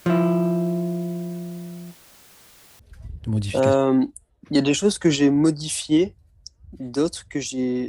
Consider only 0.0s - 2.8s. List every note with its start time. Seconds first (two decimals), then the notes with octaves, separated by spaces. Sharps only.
0.06 F3 E4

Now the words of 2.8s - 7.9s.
modifications euh, Il y a des choses que j'ai modifiées, d'autres que j'ai.